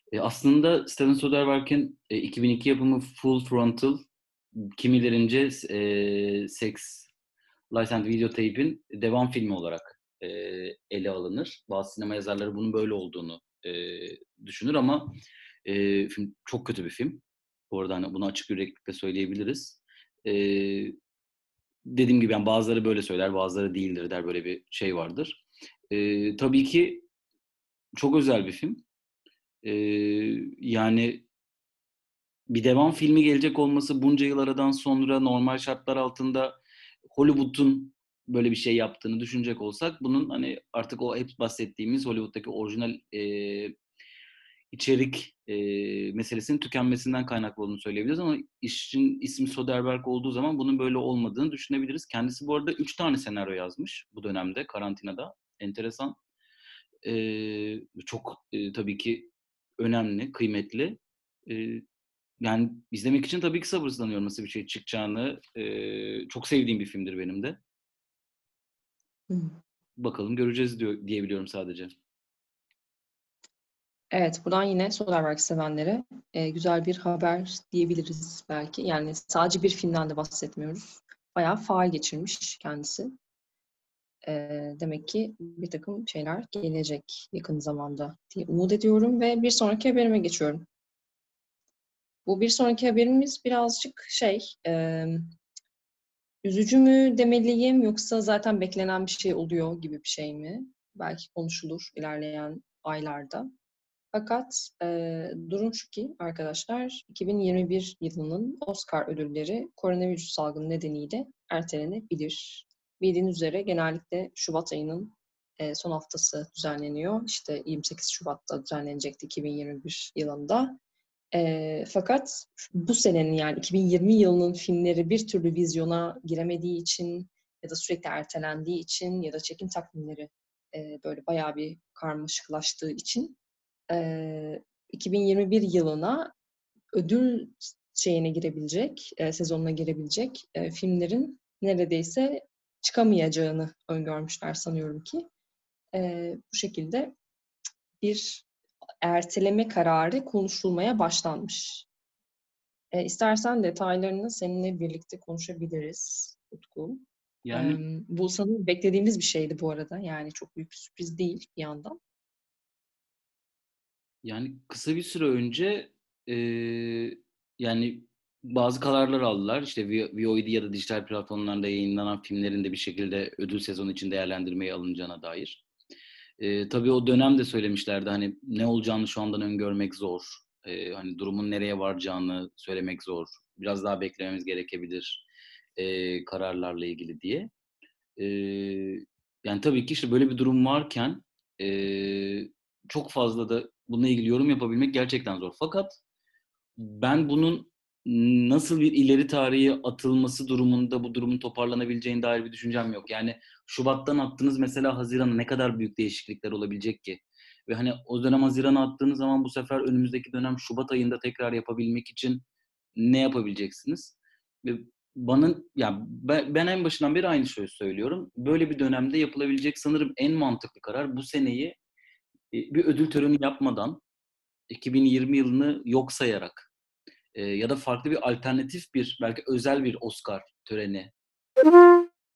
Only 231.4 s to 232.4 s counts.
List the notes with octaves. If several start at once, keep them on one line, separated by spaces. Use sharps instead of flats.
C5
D#4
F4